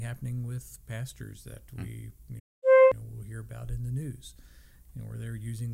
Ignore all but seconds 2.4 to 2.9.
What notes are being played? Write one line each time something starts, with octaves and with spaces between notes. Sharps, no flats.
C5